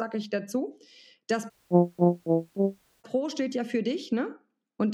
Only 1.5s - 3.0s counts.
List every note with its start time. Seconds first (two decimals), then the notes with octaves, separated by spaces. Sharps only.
1.72 F3
2.00 F3
2.28 E3
2.57 G3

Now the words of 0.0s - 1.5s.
sage ich dazu. Das